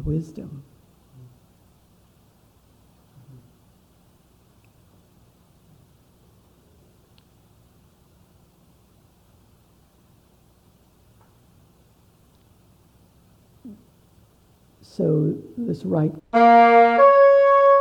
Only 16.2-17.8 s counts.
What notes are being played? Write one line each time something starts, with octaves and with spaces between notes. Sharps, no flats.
A#3
C#5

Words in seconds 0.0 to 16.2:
wisdom. So, this right